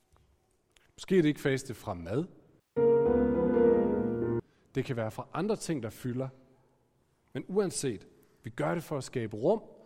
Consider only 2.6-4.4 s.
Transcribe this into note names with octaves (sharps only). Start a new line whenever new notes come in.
C#3 A#3 A#4
C#2 B3 B4
F3 B3 B4
B4
A#3 A#4
G#3
A#3 A#4
A#2
A#2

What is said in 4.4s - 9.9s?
det kan være fra andre ting, der fylder. Men uanset, vi gør det for at skabe rum,